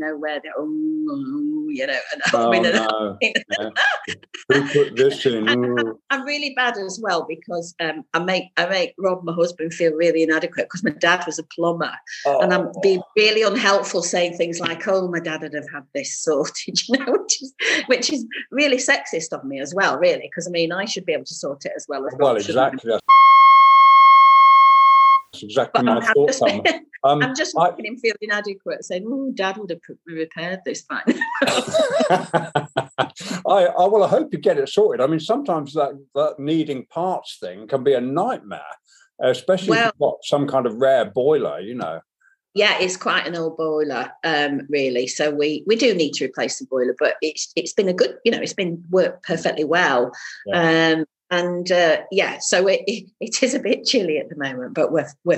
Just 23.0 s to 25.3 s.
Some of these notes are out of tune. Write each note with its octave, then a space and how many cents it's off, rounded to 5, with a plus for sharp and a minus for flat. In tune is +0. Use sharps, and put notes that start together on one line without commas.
C#6 -40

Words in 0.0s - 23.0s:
know, where they oh, you know, and oh, I mean, no. Who put this in? I'm, I'm, really bad as well because um, I make I make Rob, my husband, feel really inadequate because my dad was a plumber, oh. and I'm being really unhelpful, saying things like, "Oh, my dad would have had this sorted," you know, which is which is really sexist of me as well, really, because I mean, I should be able to sort it as well as well. Exactly,